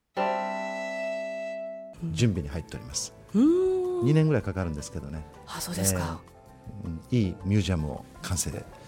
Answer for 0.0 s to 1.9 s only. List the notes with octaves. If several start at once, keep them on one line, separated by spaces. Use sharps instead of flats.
G3 C4 D4 E5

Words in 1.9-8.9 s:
準備に入っております。うん、2年ぐらいかかるんですけどね。あそうですか、えー、いいミュージアムを完成で